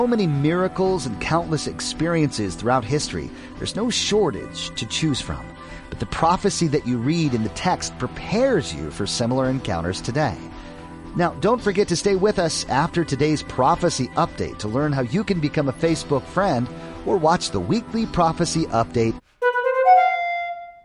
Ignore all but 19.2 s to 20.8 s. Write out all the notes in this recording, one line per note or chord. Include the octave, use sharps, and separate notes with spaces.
B4
B4
C5
C5
F#5
F5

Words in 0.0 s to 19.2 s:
many miracles and countless experiences throughout history, there's no shortage to choose from but the prophecy that you read in the text prepares you for similar encounters today. Now, don't forget to stay with us after today's prophecy update to learn how you can become a Facebook friend or watch the weekly prophecy update